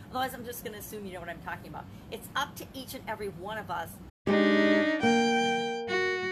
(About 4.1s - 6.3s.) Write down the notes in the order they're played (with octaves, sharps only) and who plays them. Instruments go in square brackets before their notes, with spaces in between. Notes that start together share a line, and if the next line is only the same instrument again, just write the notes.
[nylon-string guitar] G#3 G4 [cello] D4 D#4
[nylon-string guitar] A#3 [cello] G5
[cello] F#4